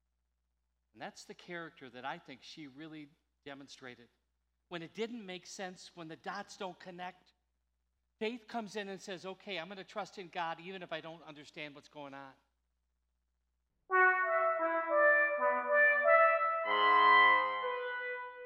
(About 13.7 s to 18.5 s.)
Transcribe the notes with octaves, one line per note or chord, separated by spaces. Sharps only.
F#4
E5
E4
D5
B3
D5
E5
G#2 B5 C6
B4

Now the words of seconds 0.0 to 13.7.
And that's the character that I think she really demonstrated. When it didn't make sense, when the dots don't connect, faith comes in and says, okay, I'm going to trust in God even if I don't understand what's going on.